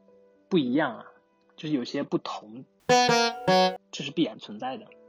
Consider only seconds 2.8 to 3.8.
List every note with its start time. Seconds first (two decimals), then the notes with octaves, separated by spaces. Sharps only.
2.89 B3
3.09 A#3
3.48 F#3